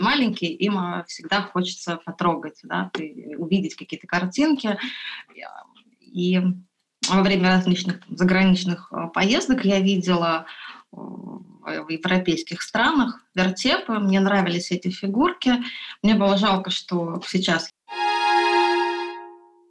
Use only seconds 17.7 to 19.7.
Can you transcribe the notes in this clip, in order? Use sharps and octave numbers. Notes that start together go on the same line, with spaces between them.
F4 G#4 G#5 A#5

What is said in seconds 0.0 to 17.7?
маленькие, им а, всегда хочется потрогать, да, увидеть какие-то картинки. И во время различных заграничных а, поездок я видела в европейских странах, вертепы. Мне нравились эти фигурки. Мне было жалко, что сейчас